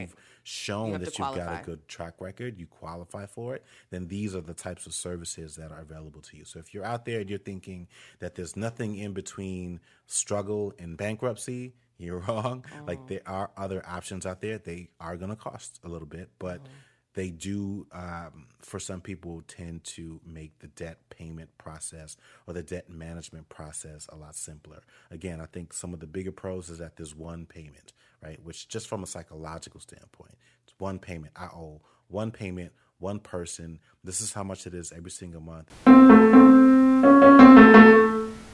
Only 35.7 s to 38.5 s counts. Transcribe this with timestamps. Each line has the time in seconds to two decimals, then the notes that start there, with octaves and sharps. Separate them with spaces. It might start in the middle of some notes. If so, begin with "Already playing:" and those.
35.87 C4
36.09 A3
36.33 C4
37.03 C#4
37.22 C#4
37.39 C4
37.56 A3
37.74 A3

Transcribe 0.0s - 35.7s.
you've shown You that you've got a good track record, you qualify for it, then these are the types of services that are available to you. So if you're out there and you're thinking that there's nothing in between struggle and bankruptcy, you're wrong. Like there are other options out there. They are going to cost a little bit, but they do, um, for some people, tend to make the debt payment process or the debt management process a lot simpler. Again, I think some of the bigger pros is that there's one payment, right? Which just from a psychological standpoint, it's one payment. I owe one payment, one person. This is how much it is every single month.